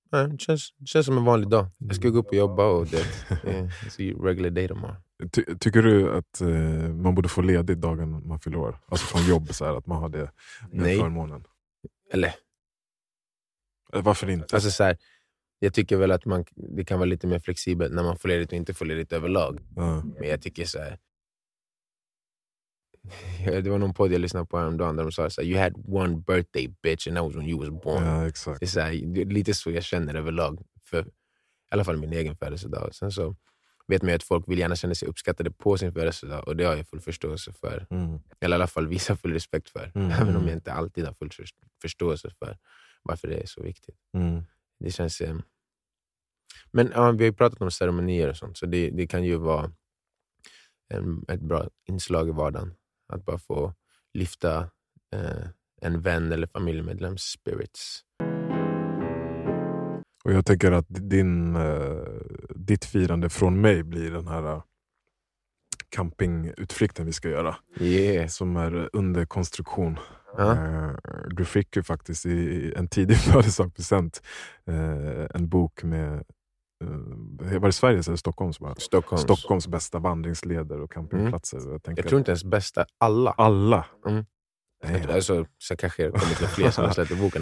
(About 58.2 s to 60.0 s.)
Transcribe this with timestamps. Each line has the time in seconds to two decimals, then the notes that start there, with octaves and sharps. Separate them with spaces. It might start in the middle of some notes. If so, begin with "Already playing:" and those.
Already playing: C#3 E3 G#3 B3
58.50 G2 E3 G#3 C4
58.98 E2 C3 E3
59.45 C#3 F3 A3 C4 D#4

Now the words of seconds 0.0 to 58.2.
nej, det, känns, det känns som en vanlig dag. Jag ska gå upp och jobba och det är yeah, regular day tomorrow. Ty, tycker du att eh, man borde få ledigt dagen man fyller år? Alltså från jobb, så här, att man har det, den Nej. förmånen? Eller Varför inte? Alltså så här, jag tycker väl att man, det kan vara lite mer flexibelt när man får ledigt och inte får ledigt överlag. ja. Men jag tycker så här, det var någon podd jag lyssnade på häromdagen där de sa så här, you had one birthday bitch and that was when you was born. ja, exakt. Det, är så här, det är lite så jag känner överlag, för i alla fall min egen födelsedag. Sen så vet man ju att folk vill gärna känna sig uppskattade på sin födelsedag och det har jag full förståelse för. Mm. Eller i alla fall visa full respekt för. Mm. Även om jag inte alltid har full först- förståelse för varför det är så viktigt. Mm. Det känns... Eh... Men ja, vi har ju pratat om ceremonier och sånt, så det, det kan ju vara en, ett bra inslag i vardagen. Att bara få lyfta eh, en vän eller familjemedlems spirits.